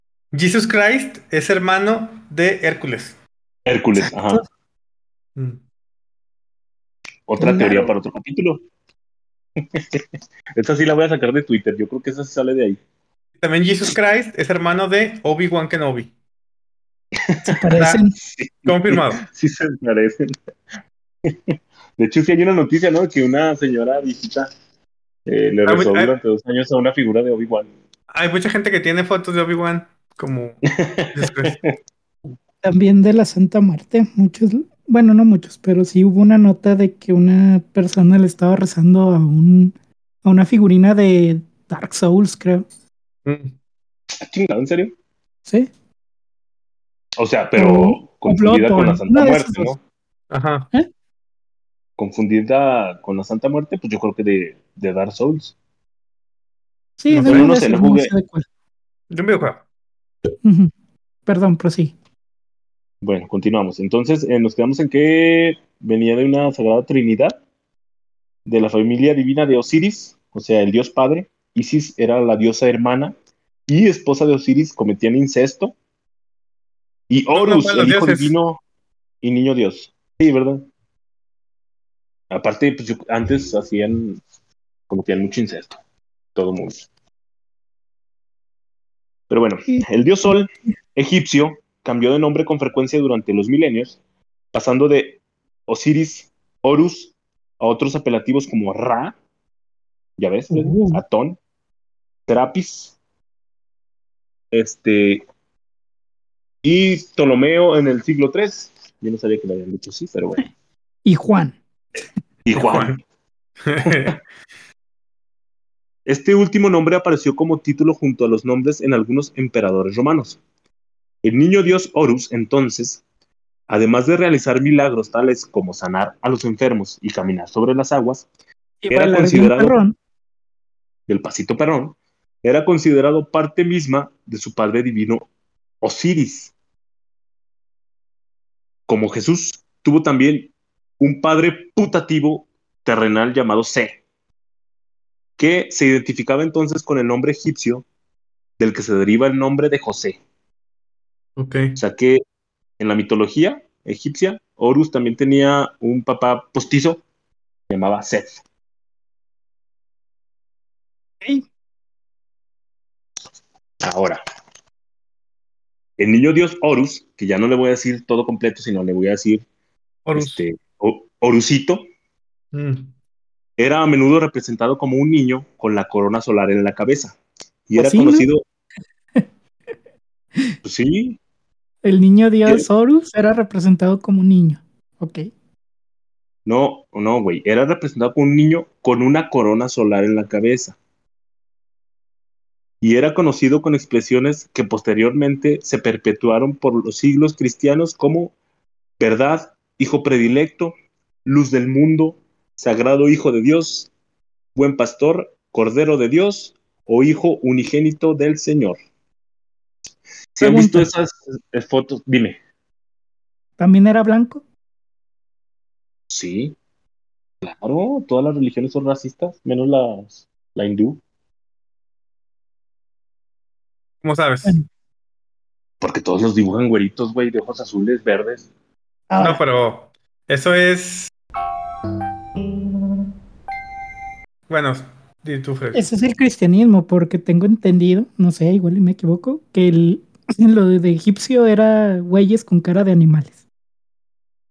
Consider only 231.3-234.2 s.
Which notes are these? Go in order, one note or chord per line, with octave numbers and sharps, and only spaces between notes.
F5 G5 C#6 E6
G2 E4
G5
E2 G3 G#3
G5 C7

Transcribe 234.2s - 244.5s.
Bueno, di tú, Fred. ese es el cristianismo, porque tengo entendido, no sé, igual y me equivoco, que el, lo de egipcio era güeyes con cara de animales.